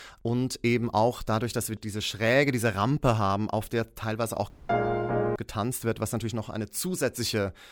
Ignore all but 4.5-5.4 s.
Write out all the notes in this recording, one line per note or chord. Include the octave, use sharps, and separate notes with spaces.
A#2 G#3 D#4 F5
A#2 G#3 D#4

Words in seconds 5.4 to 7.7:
getanzt wird, was natürlich noch eine zusätzliche